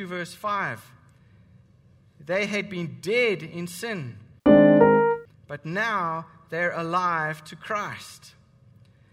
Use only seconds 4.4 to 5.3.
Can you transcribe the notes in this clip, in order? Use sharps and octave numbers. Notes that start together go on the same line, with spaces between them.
D#3 G#3 C4 D4 D5
A#4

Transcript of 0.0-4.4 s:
verse 5, they had been dead in sin,